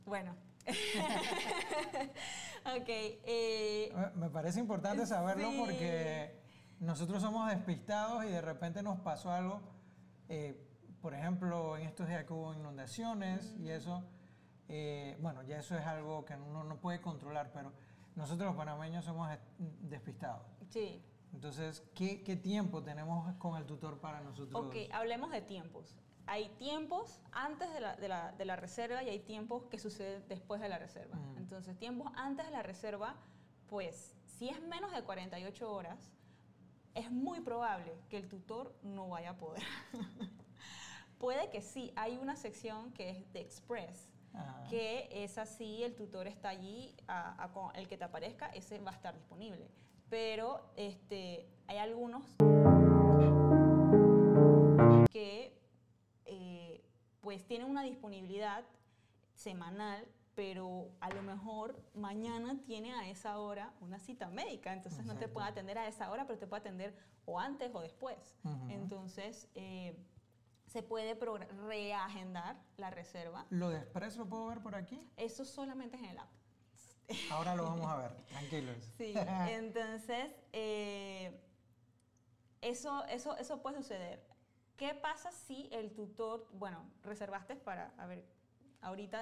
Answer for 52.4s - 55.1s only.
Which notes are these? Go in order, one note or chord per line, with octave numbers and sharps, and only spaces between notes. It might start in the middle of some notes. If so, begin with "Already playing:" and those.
Already playing: D3 G#3 D4
F2
D3
D#4
G#3
D3
A#2